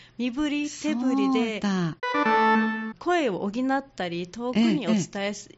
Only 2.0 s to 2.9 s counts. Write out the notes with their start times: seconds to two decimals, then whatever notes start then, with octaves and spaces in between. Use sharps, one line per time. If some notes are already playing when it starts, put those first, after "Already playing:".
2.03 B4
2.14 D4
2.25 A3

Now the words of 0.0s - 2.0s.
身振り手振りでだ。